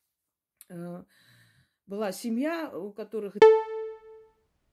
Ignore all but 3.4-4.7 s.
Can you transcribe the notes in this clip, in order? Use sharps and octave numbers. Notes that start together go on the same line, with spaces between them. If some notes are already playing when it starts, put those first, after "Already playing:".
A4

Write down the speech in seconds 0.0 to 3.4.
Э, была семья, у которых